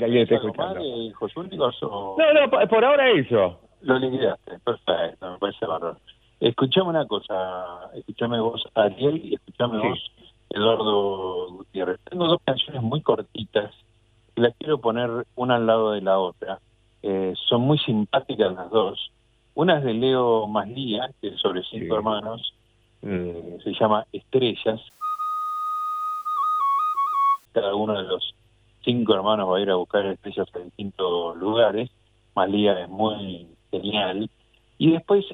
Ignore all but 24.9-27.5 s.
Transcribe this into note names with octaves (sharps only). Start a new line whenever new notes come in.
D#6
D#6
D#6
C#6
D#6
C#6
D#6
C#6
D#6
C#6